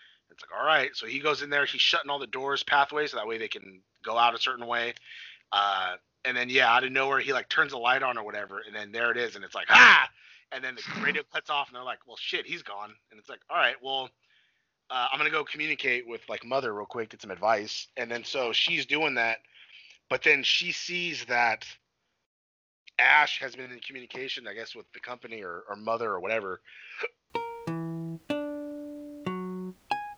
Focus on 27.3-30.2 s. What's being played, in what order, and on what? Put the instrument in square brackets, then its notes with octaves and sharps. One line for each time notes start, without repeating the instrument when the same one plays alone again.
[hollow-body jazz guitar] A#4
E3
D4
F#3
G#5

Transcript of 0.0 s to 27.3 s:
It's like, all right. So he goes in there, he's shutting all the doors, pathways, so that way they can go out a certain way. Uh, and then yeah, out of nowhere, he like turns the light on or whatever, and then there it is, and it's like, ah! And then the radio cuts off, and they're like, well, shit, he's gone. And it's like, all right, well, uh, I'm gonna go communicate with like mother real quick, get some advice. And then so she's doing that, but then she sees that Ash has been in communication, I guess, with the company or, or mother or whatever